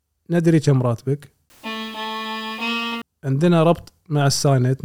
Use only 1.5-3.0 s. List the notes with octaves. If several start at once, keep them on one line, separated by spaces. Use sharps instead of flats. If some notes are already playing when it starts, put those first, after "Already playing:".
A3
A3
A#3